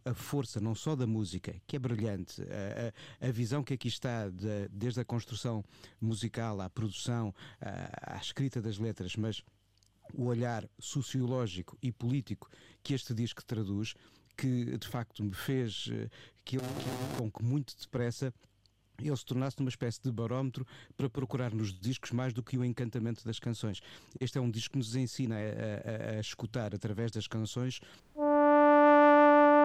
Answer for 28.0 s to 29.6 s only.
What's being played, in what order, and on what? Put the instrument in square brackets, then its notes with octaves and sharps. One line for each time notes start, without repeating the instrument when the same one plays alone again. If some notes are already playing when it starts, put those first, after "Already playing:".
[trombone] D4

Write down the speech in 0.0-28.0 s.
a força, não só da música, que é brilhante, a, a, a visão que aqui está, de, desde a construção musical à produção, à, à escrita das letras, mas o olhar sociológico e político que este disco traduz, que de facto me fez que, com que muito depressa ele se tornasse uma espécie de barómetro para procurar nos discos mais do que o encantamento das canções. Este é um disco que nos ensina a, a, a, escutar através das canções